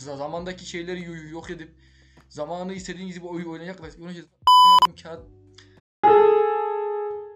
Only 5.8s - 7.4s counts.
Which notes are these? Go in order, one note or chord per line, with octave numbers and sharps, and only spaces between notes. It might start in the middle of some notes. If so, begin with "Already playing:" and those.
G#4 A4